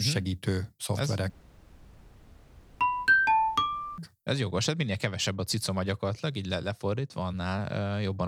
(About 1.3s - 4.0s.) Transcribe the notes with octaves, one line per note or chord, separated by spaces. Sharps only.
B5
G6
A5
D6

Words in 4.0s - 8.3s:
Ez, ez jogos, hát minél kevesebb a cicoma gyakorlatilag, így le, lefordítva, annál uh, jobban